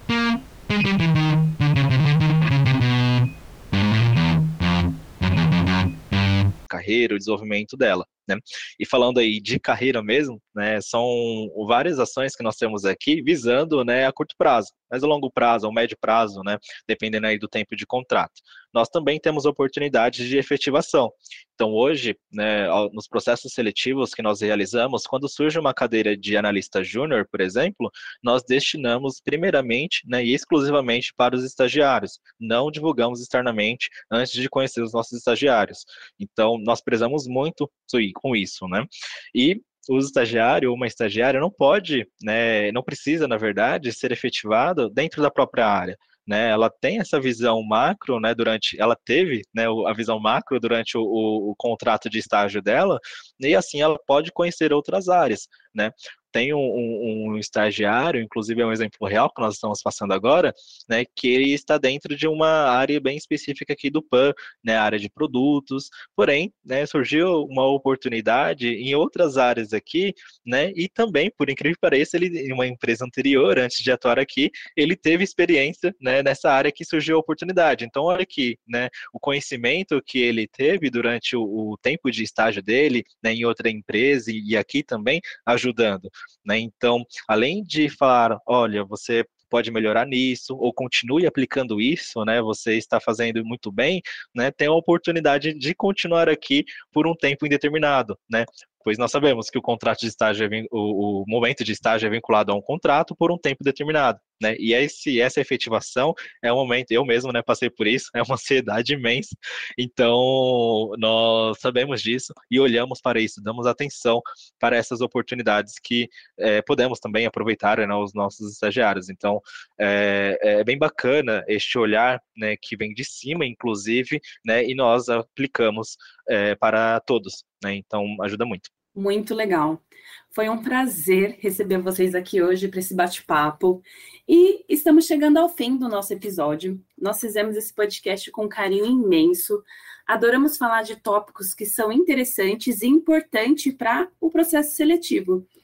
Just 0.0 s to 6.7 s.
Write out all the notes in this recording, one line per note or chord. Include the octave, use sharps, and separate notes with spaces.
A#3
G#3
G3
E3
D#3
D3
C#3
C3
D#3
D3
D#3
C#3
C3
B2
G2
G#2
A2
A#2
E2
F2
F#2
E2
F2
F#2
G2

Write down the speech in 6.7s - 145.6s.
carreira, o desenvolvimento dela. Né? E falando aí de carreira mesmo, né, são várias ações que nós temos aqui visando né, a curto prazo, mas a longo prazo, ao médio prazo, né, dependendo aí do tempo de contrato. Nós também temos oportunidades de efetivação. Então, hoje, né, nos processos seletivos que nós realizamos, quando surge uma cadeira de analista júnior, por exemplo, nós destinamos primeiramente né, e exclusivamente para os estagiários. Não divulgamos externamente antes de conhecer os nossos estagiários. Então, nós prezamos muito, e com isso, né? E o estagiário ou uma estagiária não pode, né, não precisa, na verdade, ser efetivado dentro da própria área. Né, ela tem essa visão macro, né, durante, ela teve, né, a visão macro durante o, o, o contrato de estágio dela, e assim ela pode conhecer outras áreas, né, tem um, um, um, estagiário, inclusive é um exemplo real que nós estamos passando agora, né, que ele está dentro de uma área bem específica aqui do PAN, né, área de produtos, porém, né, surgiu uma oportunidade em outras áreas aqui, né, e também, por incrível que pareça, ele, em uma empresa anterior, antes de atuar aqui, ele teve experiência, né, nessa área que surgiu a oportunidade. Então, olha aqui, né, o conhecimento que ele teve durante o, o tempo de estágio dele, né, em outra empresa e, e aqui também, ajudando. Né? Então, além de falar, olha, você pode melhorar nisso, ou continue aplicando isso, né? Você está fazendo muito bem, né? Tem a oportunidade de continuar aqui por um tempo indeterminado, né? pois nós sabemos que o contrato de estágio, é, o, o, momento de estágio é vinculado a um contrato por um tempo determinado, né, e esse, essa efetivação é um momento, eu mesmo, né, passei por isso, é uma ansiedade imensa, então nós sabemos disso e olhamos para isso, damos atenção para essas oportunidades que é, podemos também aproveitar, né, os nossos estagiários, então é, é bem bacana este olhar, né, que vem de cima, inclusive, né, e nós aplicamos é, para todos, né, então ajuda muito. Muito legal. Foi um prazer receber vocês aqui hoje para esse bate-papo. E estamos chegando ao fim do nosso episódio. Nós fizemos esse podcast com um carinho imenso. Adoramos falar de tópicos que são interessantes e importantes para o processo seletivo.